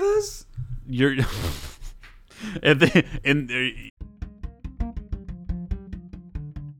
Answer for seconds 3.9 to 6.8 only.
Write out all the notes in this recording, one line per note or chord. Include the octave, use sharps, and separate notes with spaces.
G#3
G#3
A#3
C4
A#3
G#3
G3
F3
F3
G3
F3
F3
D3
D3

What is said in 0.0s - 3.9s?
this? You're. And the, in, uh,